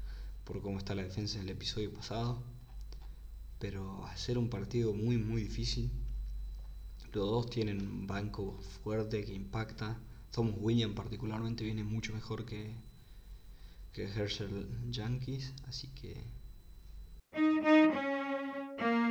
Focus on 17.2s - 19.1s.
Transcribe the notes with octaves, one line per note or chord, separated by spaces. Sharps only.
D#4
D#4
C#4
A#3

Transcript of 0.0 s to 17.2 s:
por cómo está la defensa en el episodio pasado. Pero hacer un partido muy muy difícil. Los dos tienen un banco fuerte que impacta. Thomas William particularmente viene mucho mejor que, que Herschel Yankees, así que